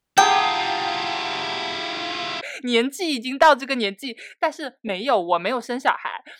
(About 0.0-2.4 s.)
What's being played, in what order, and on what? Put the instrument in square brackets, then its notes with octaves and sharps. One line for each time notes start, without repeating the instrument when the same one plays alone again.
[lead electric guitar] E4 F4 [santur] G4 G#4 [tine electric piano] F#5 A5 A#5 [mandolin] G5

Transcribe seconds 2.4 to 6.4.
年纪已经到这个年纪，但是没有，我没有生小孩。